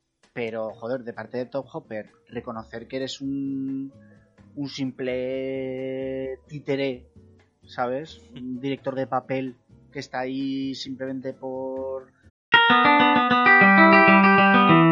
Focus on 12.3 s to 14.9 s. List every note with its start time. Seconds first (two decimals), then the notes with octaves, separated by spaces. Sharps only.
12.54 A#4
12.70 B3
12.85 D4
13.00 B3
13.16 B3
13.31 B3
13.46 G4
13.61 G3
13.78 E4
13.93 G4
14.08 G3
14.24 G4
14.38 G3
14.54 B3
14.69 E3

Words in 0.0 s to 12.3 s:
pero, joder, de parte de Top Hopper, reconocer que eres un, un simple títere, ¿sabes? Un director de papel que está ahí simplemente por